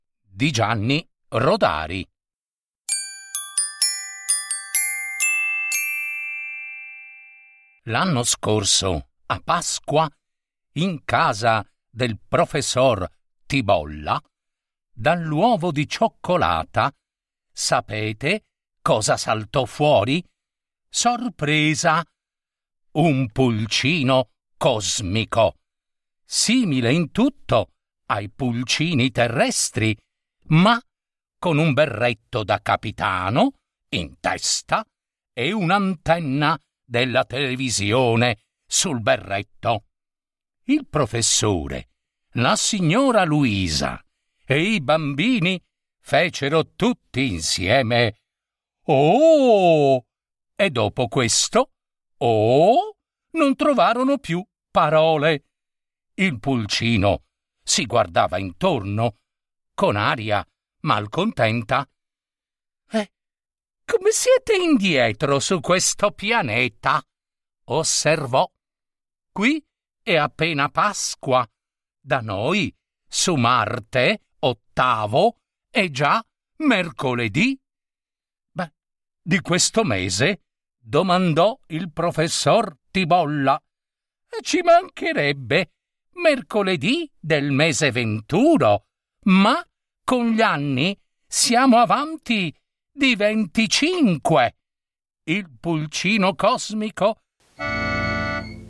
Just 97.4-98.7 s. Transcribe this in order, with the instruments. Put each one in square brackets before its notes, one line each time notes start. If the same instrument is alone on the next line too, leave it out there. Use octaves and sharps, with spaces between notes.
[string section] A1 F2 C#7 [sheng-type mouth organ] D4 E5 F#5